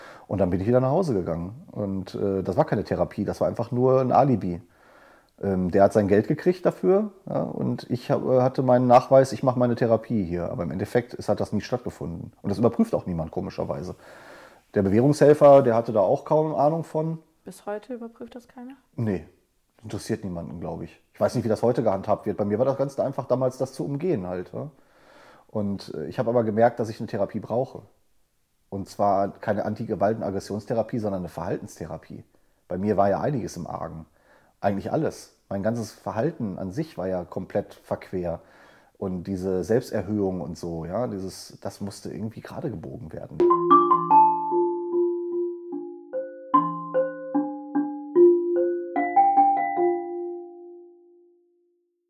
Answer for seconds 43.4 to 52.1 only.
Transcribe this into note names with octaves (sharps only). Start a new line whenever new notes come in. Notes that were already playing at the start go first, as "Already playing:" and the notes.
Already playing: F4
C6
D4 D6
D6
C6
D4 A5
F4
F4
F4
D4
C5
D4 C6
C5
D4
D4
F4
C5
D4 F5
G5
D4 G5
F5
F4 F5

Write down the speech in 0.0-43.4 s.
Und dann bin ich wieder nach Hause gegangen. Und äh, das war keine Therapie, das war einfach nur ein Alibi. Ähm, der hat sein Geld gekriegt dafür ja, und ich äh, hatte meinen Nachweis, ich mache meine Therapie hier. Aber im Endeffekt ist, hat das nie stattgefunden. Und das überprüft auch niemand, komischerweise. Der Bewährungshelfer, der hatte da auch kaum Ahnung von. Bis heute überprüft das keiner? Nee, interessiert niemanden, glaube ich. Ich weiß nicht, wie das heute gehandhabt wird. Bei mir war das ganz einfach damals, das zu umgehen halt. Ja? Und äh, ich habe aber gemerkt, dass ich eine Therapie brauche. Und zwar keine Anti-Gewalt- und Aggressionstherapie, sondern eine Verhaltenstherapie. Bei mir war ja einiges im Argen. Eigentlich alles. Mein ganzes Verhalten an sich war ja komplett verquer. Und diese Selbsterhöhung und so, ja, dieses, das musste irgendwie gerade gebogen werden.